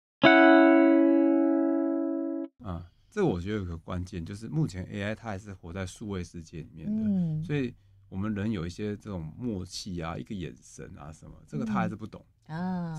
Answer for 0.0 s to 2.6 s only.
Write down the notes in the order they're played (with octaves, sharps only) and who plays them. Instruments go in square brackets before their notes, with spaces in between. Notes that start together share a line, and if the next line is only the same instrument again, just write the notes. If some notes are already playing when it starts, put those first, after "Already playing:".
[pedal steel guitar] C#4 E4 F#5